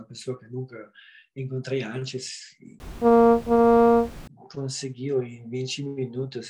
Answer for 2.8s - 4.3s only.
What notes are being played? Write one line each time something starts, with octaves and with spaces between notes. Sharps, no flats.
A#3
A#3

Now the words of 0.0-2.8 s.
pessoa que nunca encontrei antes